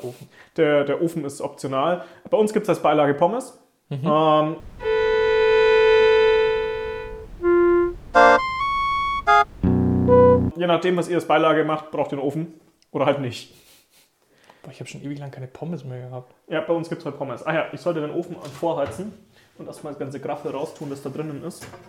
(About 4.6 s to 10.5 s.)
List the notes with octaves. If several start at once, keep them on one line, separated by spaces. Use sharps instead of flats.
A4 B4
F4
A#3 D4 C5 F5
C6
C#6
G#4 F5 G#5
F#2 B2
B4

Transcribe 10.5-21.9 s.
je nachdem, was ihr als Beilage macht, braucht ihr einen Ofen oder halt nicht. Boah, ich habe schon ewig lang keine Pommes mehr gehabt. Ja, bei uns gibt es halt Pommes. Ah ja, ich sollte den Ofen vorheizen und erstmal das ganze Graffel raustun, das da drinnen ist.